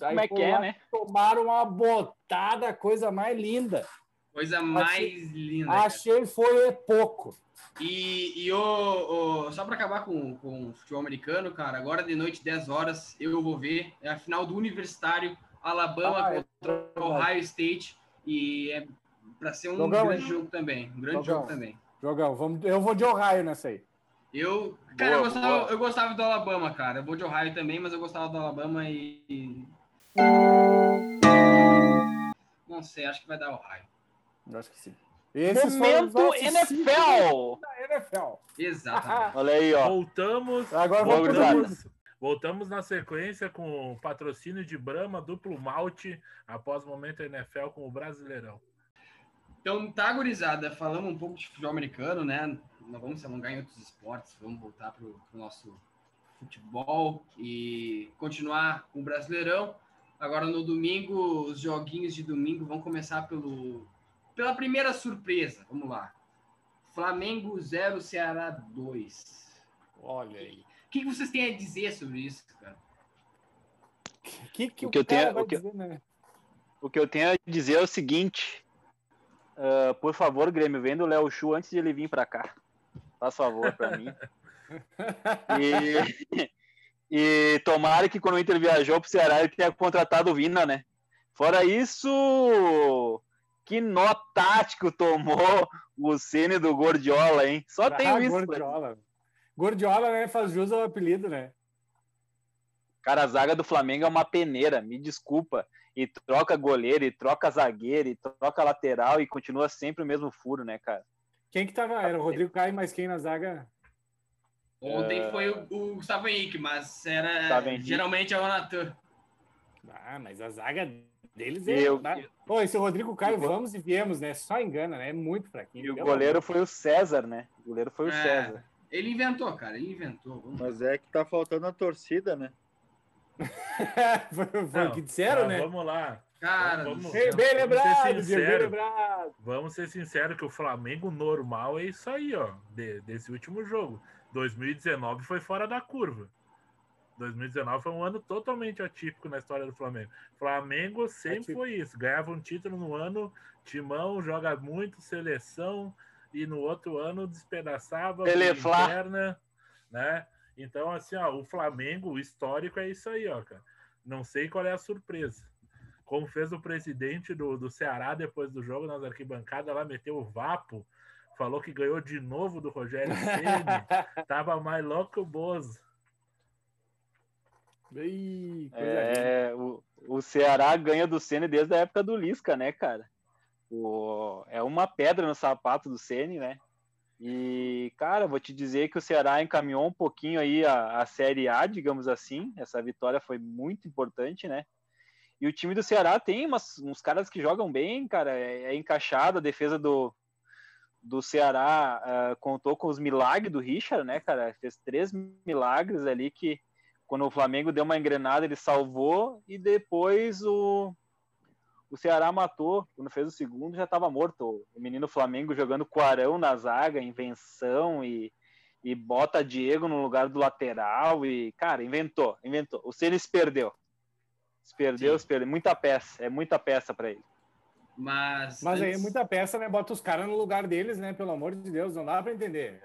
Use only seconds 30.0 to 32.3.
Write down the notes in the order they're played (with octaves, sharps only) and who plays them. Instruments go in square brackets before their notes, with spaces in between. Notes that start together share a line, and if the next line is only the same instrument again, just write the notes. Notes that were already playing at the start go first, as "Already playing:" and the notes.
[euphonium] G3 [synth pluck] A#3 A4 C7 [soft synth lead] F#5
[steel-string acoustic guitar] D2 [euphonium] D#4 [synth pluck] G#5 D6 A#6 [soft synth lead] B6